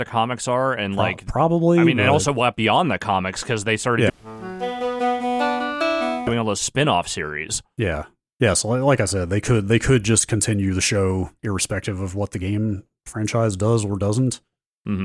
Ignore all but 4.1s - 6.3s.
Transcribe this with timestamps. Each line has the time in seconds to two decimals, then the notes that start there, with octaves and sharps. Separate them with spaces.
4.20 A2
4.40 F#3
4.60 B3
4.80 B3
5.00 B3
5.21 B3
5.40 D4
5.60 D4
5.80 E4
6.01 B3